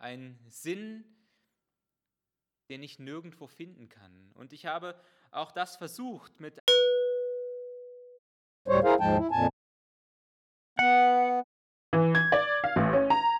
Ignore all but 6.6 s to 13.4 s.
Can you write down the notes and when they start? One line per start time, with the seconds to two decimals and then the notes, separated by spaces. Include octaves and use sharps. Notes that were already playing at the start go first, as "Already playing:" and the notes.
6.68 B4
8.68 D2 A2 G3 C5 C#5
8.84 E4 G#4 A#4 C5 F5
9.00 D#2 G#2 F3 G#3 G5 A5
9.17 E4
9.31 F2 A#2 G#5 A5
10.79 B3 F#5
11.93 E3
12.15 G#6
12.32 D5
12.64 F5
12.76 A1
12.93 C#4
13.10 A#5